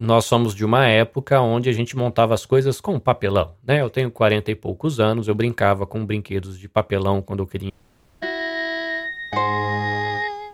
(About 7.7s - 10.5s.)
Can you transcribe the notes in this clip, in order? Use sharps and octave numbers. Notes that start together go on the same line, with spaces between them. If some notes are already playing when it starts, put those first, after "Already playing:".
E4 F#4 A#6
G#2 G#4 C5 F#5